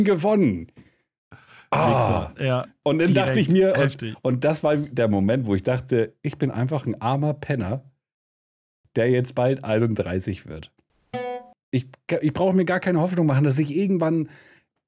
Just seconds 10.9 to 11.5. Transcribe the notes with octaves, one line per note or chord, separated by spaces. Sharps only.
B3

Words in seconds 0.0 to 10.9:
gewonnen. Ah. Ja, und dann dachte ich mir, und, und, das war der Moment, wo ich dachte, ich bin einfach ein armer Penner, der jetzt bald 31 wird.